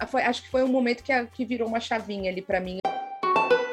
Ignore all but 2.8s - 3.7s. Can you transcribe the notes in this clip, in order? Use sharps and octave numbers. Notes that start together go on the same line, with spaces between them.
G5
F#4
A5
B4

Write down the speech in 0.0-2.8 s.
Foi, acho que foi um momento que, a, que virou uma chavinha ali para mim.